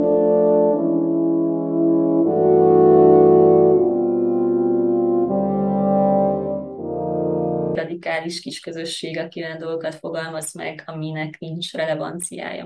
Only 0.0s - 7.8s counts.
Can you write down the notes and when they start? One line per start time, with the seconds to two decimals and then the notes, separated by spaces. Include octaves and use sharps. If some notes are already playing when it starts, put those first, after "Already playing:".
Already playing: F3 A3 D4
0.72 E3 G#3 C#4 E4
2.22 G2 E3 A3 D4 F#4
3.73 B2 G3 C4 F4
5.24 D#2 D3 G3 C4
6.75 F2 D3 F3 A#3 D#4